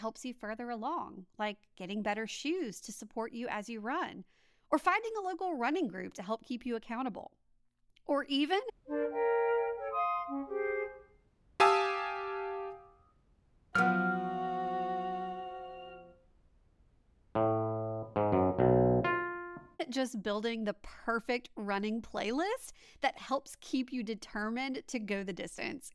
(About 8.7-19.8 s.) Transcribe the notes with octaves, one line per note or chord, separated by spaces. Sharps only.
D4 A#4 C5 D5
A#4 C#5 E5 G5
A4 C#5 G5
F5 C6 D#6
C#4
G4 G#4 C5
G4 F5 G#5 A5 D#6 E6
F3 F#3 B3 F#4 F6
A2
G#2
F#2
B1
F4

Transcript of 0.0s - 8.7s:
helps you further along, like getting better shoes to support you as you run, or finding a local running group to help keep you accountable. Or even